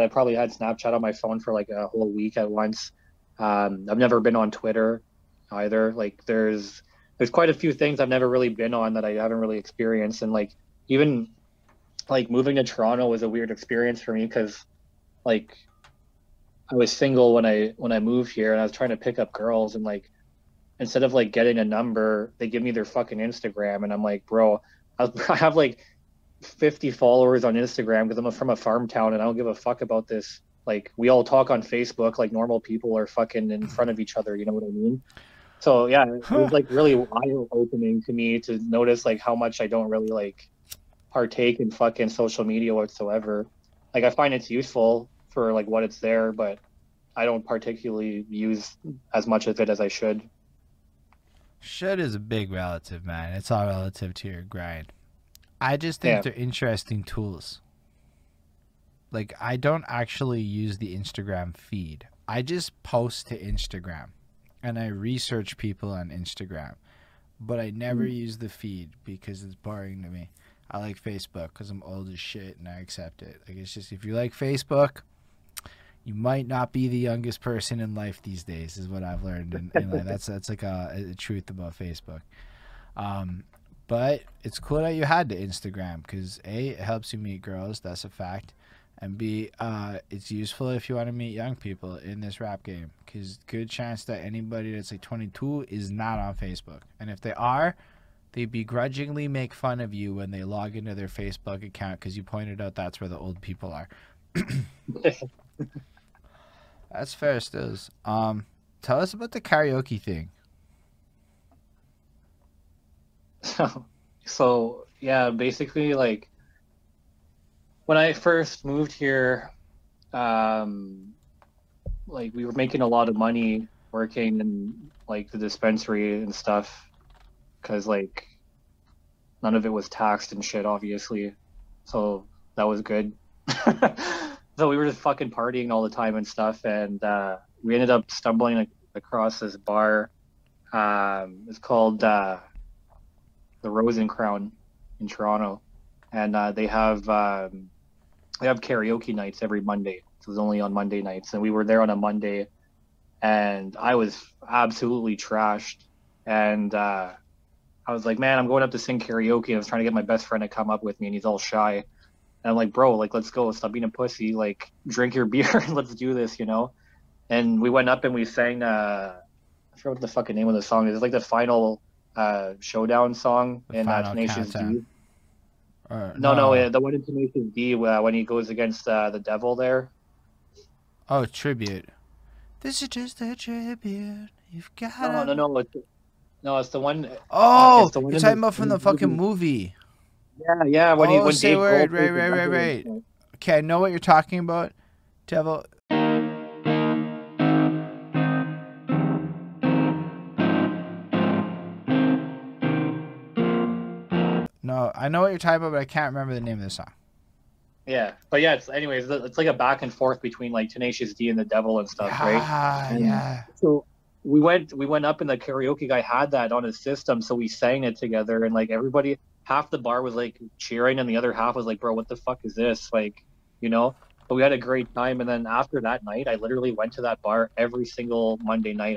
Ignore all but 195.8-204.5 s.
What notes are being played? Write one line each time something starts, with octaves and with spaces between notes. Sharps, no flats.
D#3 A#3 D#4
D#3 A#3 D#4
D#3 C4 D#4
D#3 C4 D#4
F2 D#3 C4
F2 D#3 C4
G#2 F3 C4 D#4
G#2 F3 C4 D#4
C3 D#3 C4
C3 D#3 C4
F2 F3 A#3
F2 F3 A#3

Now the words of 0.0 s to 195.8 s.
I probably had Snapchat on my phone for like a whole week at once. Um, I've never been on Twitter either. Like there's there's quite a few things I've never really been on that I haven't really experienced. And like even like moving to Toronto was a weird experience for me because like I was single when I when I moved here and I was trying to pick up girls and like instead of like getting a number, they give me their fucking Instagram, and I'm like, bro, I have like 50 followers on Instagram because I'm from a farm town and I don't give a fuck about this. Like we all talk on Facebook like normal people are fucking in hmm. front of each other. You know what I mean? So yeah, it was like really eye opening to me to notice like how much I don't really like partake in fucking social media whatsoever. Like I find it's useful for like what it's there, but I don't particularly use as much of it as I should. Should is a big relative, man. It's all relative to your grind. I just think yeah. they're interesting tools. Like I don't actually use the Instagram feed. I just post to Instagram and I research people on Instagram. But I never mm. use the feed because it's boring to me. I like Facebook because I'm old as shit and I accept it. Like it's just if you like Facebook, you might not be the youngest person in life these days is what I've learned. And, that's that's like a, a, truth about Facebook. Um, but it's cool that you had the Instagram because a it helps you meet girls that's a fact. And b uh, it's useful if you want to meet young people in this rap game because good chance that anybody that's like 22 is not on Facebook. And if they are they begrudgingly make fun of you when they log into their Facebook account because you pointed out that's where the old people are That's fair, stills. Um, tell us about the karaoke thing. So, so yeah, basically, like when I first moved here, um, like we were making a lot of money working in like the dispensary and stuff, because like none of it was taxed and shit, obviously. So that was good. so we were just fucking partying all the time and stuff, and uh, we ended up stumbling across this bar. Um, it's called uh, the Rose and Crown in Toronto, and uh, they have um, they have karaoke nights every Monday. So it's only on Monday nights, and we were there on a Monday, and I was absolutely trashed, and uh, I was like, man, I'm going up to sing karaoke. And I was trying to get my best friend to come up with me, and he's all shy. And I'm like, bro, like, let's go. Stop being a pussy. Like, drink your beer and let's do this, you know? And we went up and we sang, uh, I forgot what the fucking name of the song is. It's like the final uh, showdown song the in uh, Tenacious D. no, no, no, the one in Tenacious D uh, when he goes against uh, the devil there. Oh, tribute. This is just a tribute. You've got. No, no, no. It's, no, it's the one. Oh, uh, the one you're talking about from the fucking movie. Yeah, yeah. When oh, he when say Dave word, right, right, right, right. Okay, I know what you're talking about. Devil.